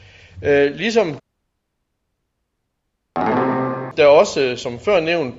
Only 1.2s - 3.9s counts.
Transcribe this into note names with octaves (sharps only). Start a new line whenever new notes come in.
E2
F#2
A2
B2
C3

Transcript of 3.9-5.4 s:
der også, øh, som før nævnt,